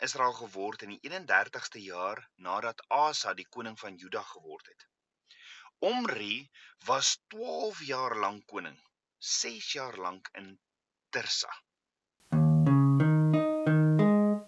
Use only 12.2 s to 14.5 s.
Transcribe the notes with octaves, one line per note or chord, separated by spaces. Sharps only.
D#2
C#3
D#3
D#4
D#3
G#3